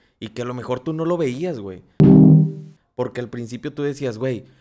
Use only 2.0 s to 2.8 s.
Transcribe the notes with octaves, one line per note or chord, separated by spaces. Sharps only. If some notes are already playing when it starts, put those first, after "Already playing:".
Already playing: C3 D#3 G3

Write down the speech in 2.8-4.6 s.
Porque al principio tú decías, güey,